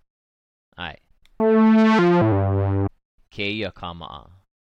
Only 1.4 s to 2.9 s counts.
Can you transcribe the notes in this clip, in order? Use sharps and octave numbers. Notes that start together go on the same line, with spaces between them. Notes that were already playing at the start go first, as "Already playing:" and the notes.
Already playing: A3
F3
A2
G2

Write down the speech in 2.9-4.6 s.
keia kama'a.